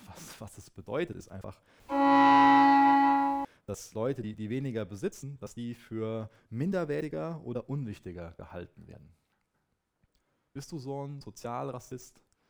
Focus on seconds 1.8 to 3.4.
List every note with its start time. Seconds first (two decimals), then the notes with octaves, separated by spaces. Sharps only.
1.95 C#4 E4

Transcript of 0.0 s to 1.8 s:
Was, was das bedeutet, ist einfach,